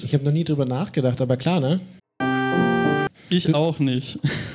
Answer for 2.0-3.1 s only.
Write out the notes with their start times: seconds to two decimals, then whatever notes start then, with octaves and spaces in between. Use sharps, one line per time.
2.20 C3 G4
2.52 F3
2.57 A#3
2.85 D3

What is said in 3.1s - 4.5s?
Ich auch nicht.